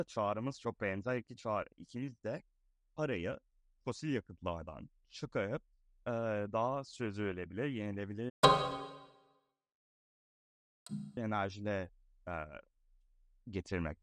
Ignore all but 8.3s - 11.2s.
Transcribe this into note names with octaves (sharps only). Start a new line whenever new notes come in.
C#4 G4 G#4 C5 C#5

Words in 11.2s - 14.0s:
enerjide e, getirmek